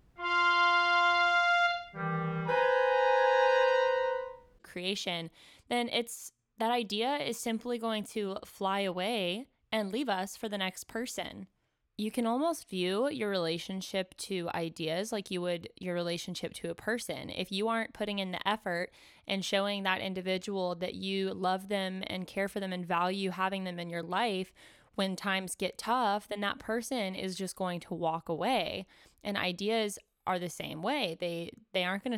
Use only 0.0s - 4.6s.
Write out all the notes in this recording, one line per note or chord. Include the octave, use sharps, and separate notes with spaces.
F4 F5 C6
D#3 E3 G3
B4 C5 G#5 A#5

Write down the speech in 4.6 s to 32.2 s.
creation, then it's that idea is simply going to fly away and leave us for the next person you can almost view your relationship to ideas like you would your relationship to a person. If you aren't putting in the effort and showing that individual that you love them and care for them and value having them in your life, when times get tough, then that person is just going to walk away. And ideas are the same way. They they aren't going